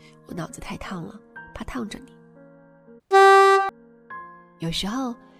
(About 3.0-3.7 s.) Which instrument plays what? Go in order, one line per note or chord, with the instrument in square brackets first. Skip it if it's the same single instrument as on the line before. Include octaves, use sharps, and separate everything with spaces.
[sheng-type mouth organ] G4